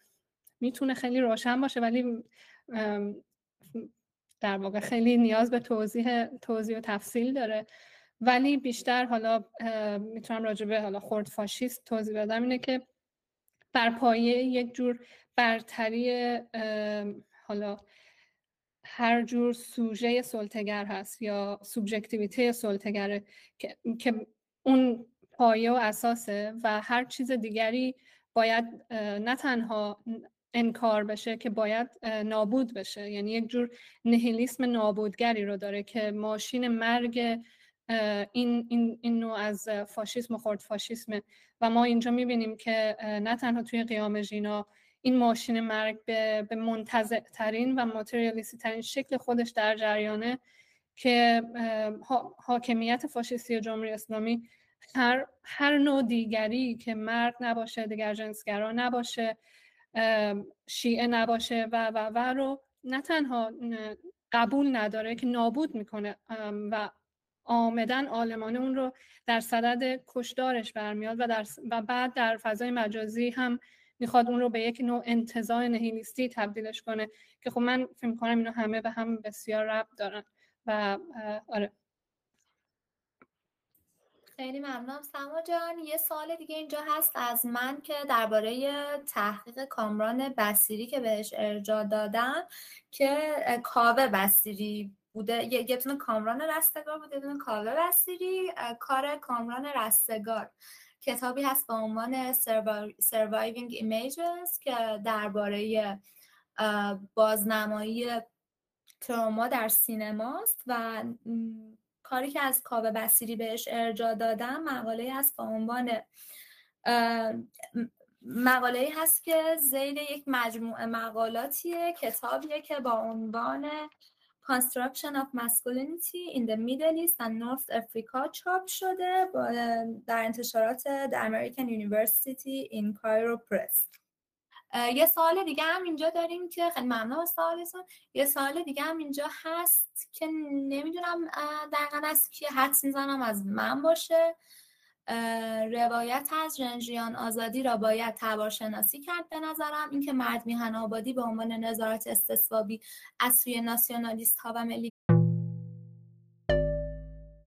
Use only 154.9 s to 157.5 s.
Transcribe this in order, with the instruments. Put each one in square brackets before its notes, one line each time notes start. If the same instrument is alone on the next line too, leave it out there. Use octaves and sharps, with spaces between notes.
[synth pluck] A#2 E3
G#1 D5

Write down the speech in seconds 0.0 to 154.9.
می‌تونه خیلی روشن باشه ولی در واقع خیلی نیاز به توضیح توضیح و تفصیل داره. ولی بیشتر حالا می‌تونم راجع به حالا خورد فاشیست توضیح بدم اینه که بر پایه یک جور برتری حالا هر جور سوژه سلطگر هست یا سوبژکتیویته سلطگره که, اون پایه و اساسه و هر چیز دیگری باید نه تنها انکار بشه که باید نابود بشه. یعنی یک جور نهیلیسم نابودگری رو داره که ماشین مرگ این, این, این نوع از فاشیسم و خورد فاشیسم و ما اینجا می‌بینیم که نه تنها توی قیام ژینا این ماشین مرگ به, به منتظع ترین و ماتریالیستی ترین شکل خودش در جریانه که حاکمیت فاشیستی جمهوری اسلامی هر, هر نوع دیگری که مرد نباشه دیگر جنسگرا نباشه شیعه نباشه و و و رو نه تنها قبول نداره که نابود می‌کنه و آمدن آلمانه اون رو در صدد کشدارش برمیاد و, در و بعد در فضای مجازی هم می‌خواد اون رو به یک نوع انتظار نهیلیستی تبدیلش کنه که خب من فکر کنم اینو همه به هم بسیار ربط دارن و آره. خیلی ممنونم. سما جان یه سال دیگه اینجا هست از من که درباره تحقیق کامران بسیری که بهش ارجا دادم که کاوه بسیری بوده. یه دونه کامران رستگار بوده یه دونه کاوه بسیری کار کامران رستگار. کتابی هست با عنوان Surviving Images که درباره بازنمایی تروما در سینماست و کاری که از کاوه بسیری بهش ارجا دادم مقاله هست با عنوان مقاله هست که زیل یک مجموعه مقالاتیه کتابیه که با عنوان Construction of Masculinity in the Middle East and North Africa چاپ شده در انتشارات The American University in Cairo Press. یه سوال دیگه هم اینجا داریم که خیلی ممنون از سوالتون. یه سوال دیگه هم اینجا هست که نمی‌دونم دقیقا از کی حدس می‌زنم از من باشه. روایت از رنجیان آزادی را باید تبارشناسی کرد به نظرم. اینکه مرد میهن آبادی به عنوان نظارت استثبابی از سوی ناسیونالیست ها و